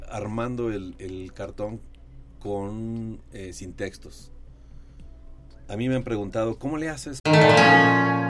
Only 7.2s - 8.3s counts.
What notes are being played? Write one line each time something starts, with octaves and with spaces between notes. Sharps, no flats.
D#3
A3
A#2
F3
C#4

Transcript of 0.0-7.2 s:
armando el, el cartón con eh, sin textos. A mí me han preguntado, ¿cómo le haces